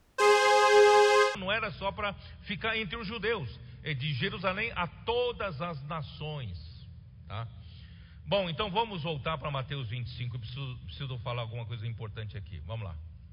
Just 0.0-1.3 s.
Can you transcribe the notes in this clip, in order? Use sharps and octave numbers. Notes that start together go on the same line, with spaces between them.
G#4 C5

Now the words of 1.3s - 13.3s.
não era só para ficar entre os judeus, é de Jerusalém a todas as nações. Tá? Bom, então vamos voltar para Mateus 25. Eu preciso, preciso falar alguma coisa importante aqui. Vamos lá.